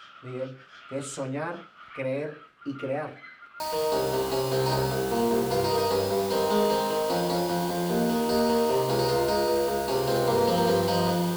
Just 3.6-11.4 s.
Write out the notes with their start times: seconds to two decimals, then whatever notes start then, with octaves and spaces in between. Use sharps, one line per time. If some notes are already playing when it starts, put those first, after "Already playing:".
Already playing: D#4
3.73 D#3
3.92 C2 C#4
4.13 C3
4.32 C3 C#4
4.52 C2 C4
4.66 D#4
4.72 C2 C#4
4.91 C2
5.12 A#2
5.31 C2
5.51 G2 F4
5.64 D#4
5.71 D#3
5.78 D#4
5.91 G2 C#4
6.11 G2
6.31 D#3 C4
6.50 D#3 G#3
6.70 D#3 C4
6.90 D#3
7.10 F2 C#4
7.30 F2 C#4
7.50 F2
7.69 F2
7.90 D#2
8.10 D#3
8.29 D#2 D#4
8.49 D#3
8.69 C3
8.89 C#2 C#4
8.99 D#4
9.09 C#2 F4
9.28 C#2 D#4
9.48 C#2
9.68 C#2
9.88 C3 C#4
10.08 C#2 C4
10.27 G2 A#3
10.38 A#3
10.47 F3 C4
10.58 A#3
10.67 G2 C4
10.88 F3 D#4
11.07 F2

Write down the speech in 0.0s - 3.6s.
Miguel, que es soñar, creer y crear.